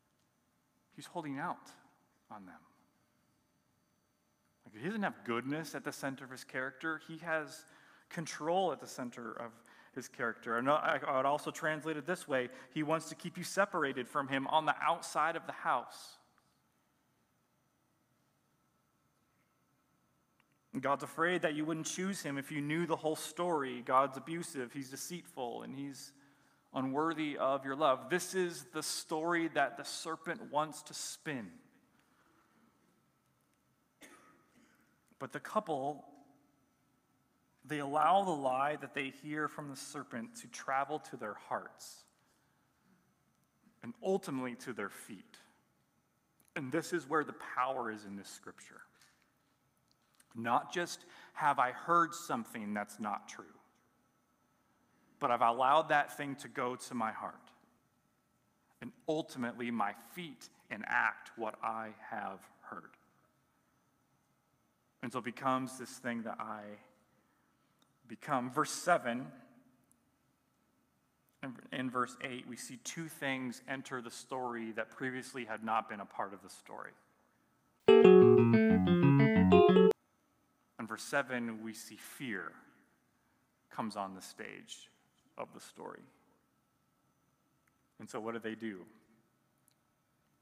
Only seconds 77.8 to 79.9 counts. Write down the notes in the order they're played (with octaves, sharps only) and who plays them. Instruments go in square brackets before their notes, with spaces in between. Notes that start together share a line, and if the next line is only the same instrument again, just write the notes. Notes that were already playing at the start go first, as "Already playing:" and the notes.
[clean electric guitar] A#3 [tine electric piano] G4 A4
[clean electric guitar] F#3 [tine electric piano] F#4 G#4
[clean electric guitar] A#2
A#2
A3
F#2
F3
C#3
A3
F#2
[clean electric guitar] F4 [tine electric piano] F#4 G#4
[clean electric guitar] F#3
[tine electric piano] G4 A4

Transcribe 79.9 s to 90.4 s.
In verse 7, we see fear comes on the stage of the story. And so, what do they do?